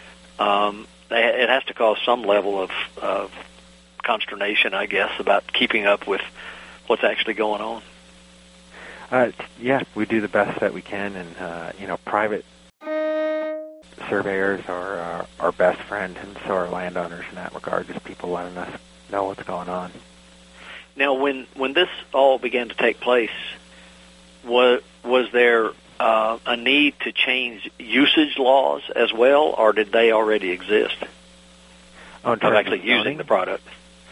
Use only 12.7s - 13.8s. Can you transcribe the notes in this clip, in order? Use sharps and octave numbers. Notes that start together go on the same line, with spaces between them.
D#4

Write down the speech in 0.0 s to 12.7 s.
Um, they, it has to cause some level of, of consternation, I guess, about keeping up with what's actually going on. Uh, yeah, we do the best that we can, and uh, you know, private